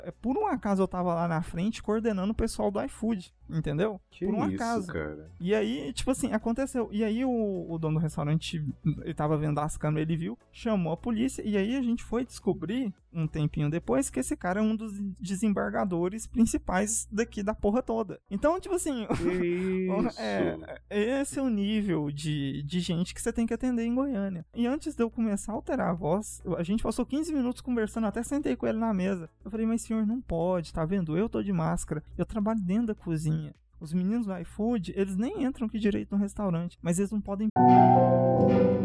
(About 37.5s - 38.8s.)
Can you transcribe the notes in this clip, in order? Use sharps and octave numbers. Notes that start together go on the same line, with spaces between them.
B2 F#3 B3 F#5 A5
E5 G5
C5
C5
G2 F#3 B3 B4
B4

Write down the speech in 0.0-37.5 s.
É por um acaso eu tava lá na frente coordenando o pessoal do iFood, entendeu? Que por um isso, acaso. cara. E aí, tipo assim, aconteceu. E aí o, o dono do restaurante, ele tava vendo as câmeras, ele viu, chamou a polícia, e aí a gente foi descobrir, um tempinho depois, que esse cara é um dos desembargadores principais daqui da porra toda. Então, tipo assim, Isso. é, esse é o nível de, de gente que você tem que atender em Goiânia. E antes de eu começar a alterar a voz, a gente passou 15 minutos conversando, até sentei com ele na mesa. Eu falei, mas senhor, não pode, tá vendo? Eu tô de máscara, eu trabalho dentro da cozinha. Os meninos do iFood, eles nem entram aqui direito no restaurante, mas eles não podem